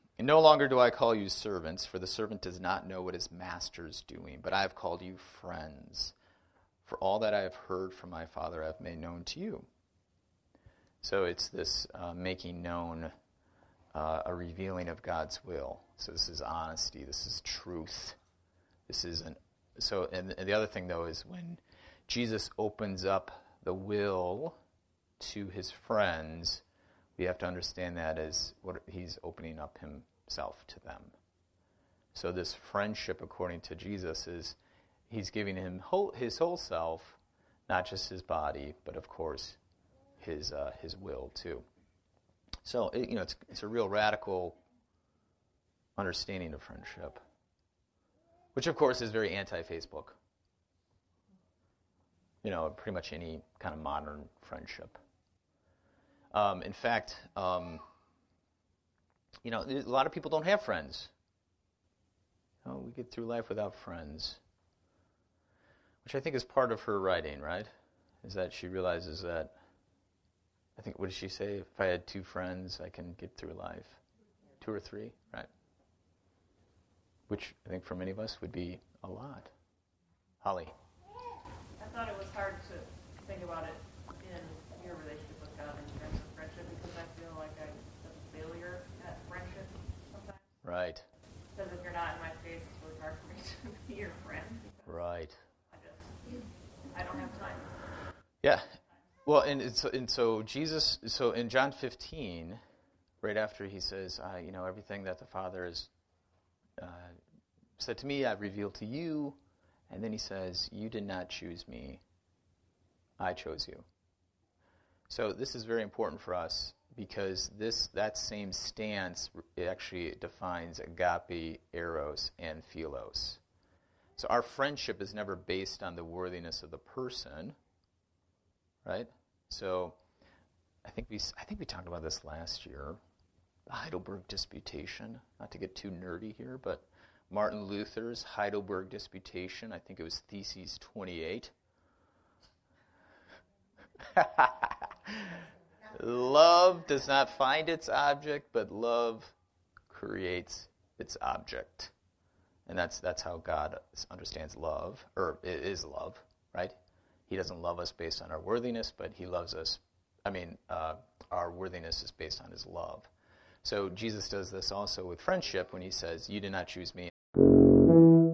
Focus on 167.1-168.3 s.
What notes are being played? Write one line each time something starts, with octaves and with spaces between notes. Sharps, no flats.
F#1
E3